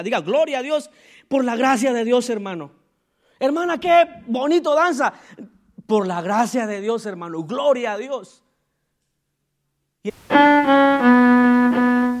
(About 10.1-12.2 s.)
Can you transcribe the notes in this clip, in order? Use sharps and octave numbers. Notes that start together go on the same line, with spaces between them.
D4
C#4
B3
B3